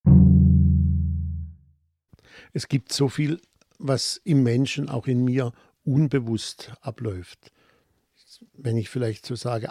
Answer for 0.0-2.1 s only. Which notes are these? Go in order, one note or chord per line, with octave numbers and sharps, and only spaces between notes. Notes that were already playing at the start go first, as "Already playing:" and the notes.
E2 C#3 F#3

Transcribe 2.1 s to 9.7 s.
Es gibt so viel, was im Menschen, auch in mir, unbewusst abläuft. Wenn ich vielleicht so sage,